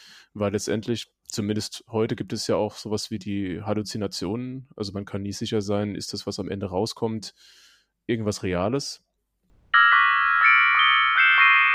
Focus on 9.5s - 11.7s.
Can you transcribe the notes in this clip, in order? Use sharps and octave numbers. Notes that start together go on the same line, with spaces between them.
D6 E6 F6 G#6 A#6 F#7
C#6 D6 F#6 B6
E6 A6 C#7 D7
C#6 D#6 G7
E6 F#6 G6 C7 C#7 E7
C#6 E6 A#6 C7 D#7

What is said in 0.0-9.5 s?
Weil letztendlich, zumindest heute gibt es ja auch sowas wie die Halluzinationen. Also man kann nie sicher sein, ist das, was am Ende rauskommt, irgendwas Reales?